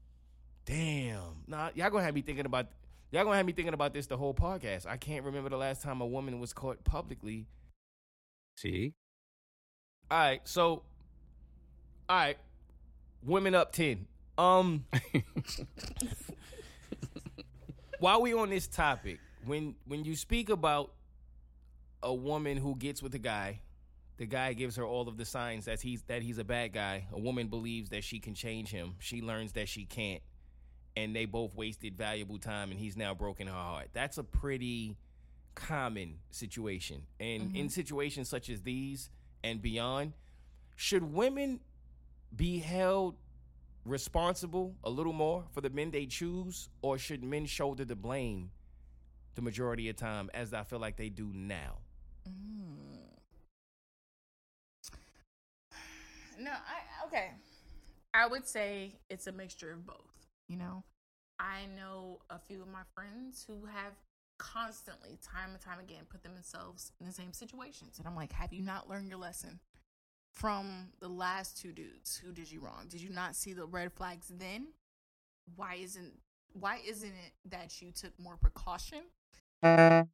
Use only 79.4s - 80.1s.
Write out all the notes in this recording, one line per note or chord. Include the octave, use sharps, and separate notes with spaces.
E3
E3
E3